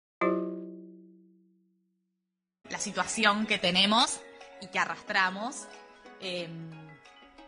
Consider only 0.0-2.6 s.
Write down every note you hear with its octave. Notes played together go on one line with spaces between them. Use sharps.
F#3 E4 F4 G4 C5 D5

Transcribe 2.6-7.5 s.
la situación que tenemos y que arrastramos. Em,